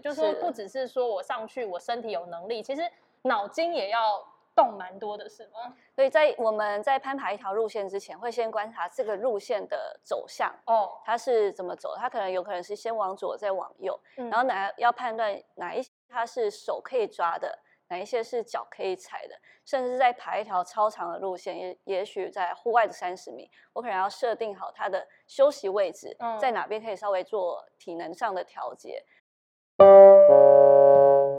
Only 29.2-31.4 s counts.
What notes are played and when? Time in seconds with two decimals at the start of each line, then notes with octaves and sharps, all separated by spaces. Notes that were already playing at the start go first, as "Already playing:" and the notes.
29.80 G3 D5
30.29 C#3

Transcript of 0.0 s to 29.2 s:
就是说，不只是说我上去，我身体有能力，其实脑筋也要动蛮多的，是吗？所以在我们在攀爬一条路线之前，会先观察这个路线的走向，哦，它是怎么走？它可能有可能是先往左再往右，嗯然后哪要判断哪一些它是手可以抓的，哪一些是脚可以踩的，甚至是在爬一条超长的路线，也也许在户外的三十米，我可能要设定好它的休息位置，嗯在哪边可以稍微做体能上的调节。